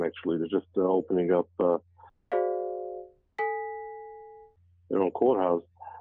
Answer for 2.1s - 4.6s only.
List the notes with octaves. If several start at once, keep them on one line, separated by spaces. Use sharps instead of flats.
F#4 G#4 C5 D5 F5
A4 G#5 B6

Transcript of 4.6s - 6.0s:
their own courthouse.